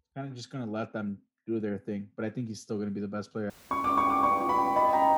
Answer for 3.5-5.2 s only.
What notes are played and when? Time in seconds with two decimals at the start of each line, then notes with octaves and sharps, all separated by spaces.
3.71 F4 C#6
3.84 D6
3.88 G5
3.97 C#6
4.07 G5 D6
4.23 D5 C#6
4.41 F4
4.49 B5
4.58 G5
4.76 D#5 B5
4.93 G5 A#5